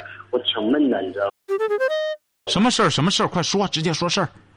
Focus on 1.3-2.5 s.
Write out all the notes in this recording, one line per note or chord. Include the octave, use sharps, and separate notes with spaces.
G4
A4
G#4
C5
D#5